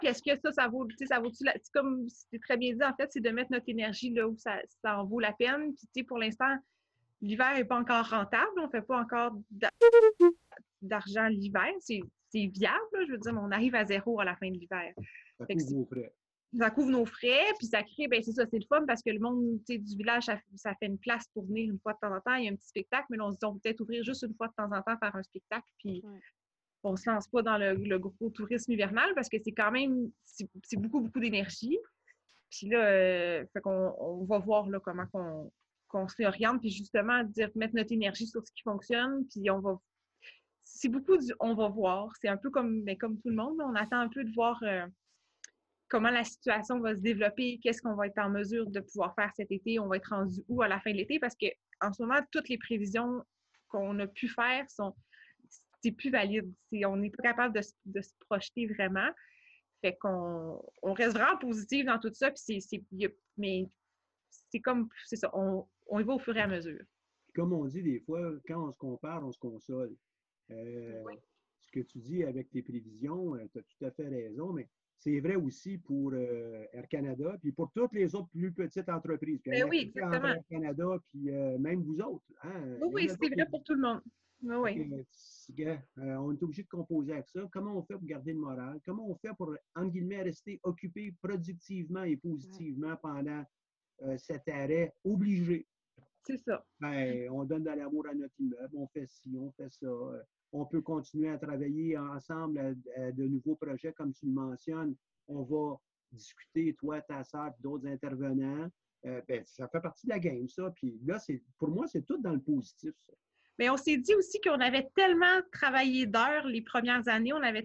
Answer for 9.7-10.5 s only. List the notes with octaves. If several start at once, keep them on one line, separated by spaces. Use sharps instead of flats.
A#4
A#4
A4
F4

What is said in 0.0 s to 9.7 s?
Puis est-ce que ça, ça vaut, ça vaut-tu comme c'est très bien dit, en fait, c'est de mettre notre énergie là où ça, ça en vaut la peine. Puis, tu sais, pour l'instant, l'hiver n'est pas encore rentable. On ne fait pas encore